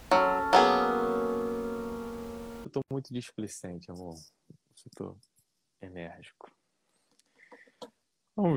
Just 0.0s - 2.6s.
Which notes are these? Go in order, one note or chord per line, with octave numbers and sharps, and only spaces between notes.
F#3 C#4 A4
F#3 A#3 B3 G#4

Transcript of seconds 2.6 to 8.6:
eu tô muito displicente, amor. Eu tô enérgico. Vamos